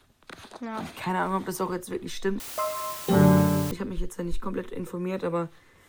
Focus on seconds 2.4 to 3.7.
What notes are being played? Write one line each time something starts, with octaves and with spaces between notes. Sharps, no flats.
D#5 C6 E6
F#2 D3 F#3 A3 G4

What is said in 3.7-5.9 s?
Ich habe mich jetzt ja nicht komplett informiert, aber